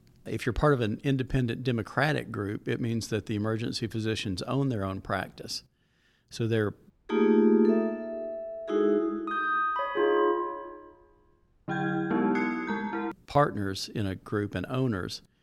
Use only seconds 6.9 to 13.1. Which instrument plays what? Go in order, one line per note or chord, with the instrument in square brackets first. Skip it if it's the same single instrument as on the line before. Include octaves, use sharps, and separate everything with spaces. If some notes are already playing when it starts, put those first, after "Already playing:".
[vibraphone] A3 A#3 D#4 F4 G4 G#4
A4 E5
G#3 D#4 E4 F#4 G#4
[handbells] D#6 G6
C#5 B5
D#4 F4 G#4
[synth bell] D3 F#3 E4 G5 G6 G#6
G#3 B3 D#4 E4 G4
D#6 F#6 G#6 C7 C#7
G#3 A#5 G6
E4 A#4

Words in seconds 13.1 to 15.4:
partners in a group and owners,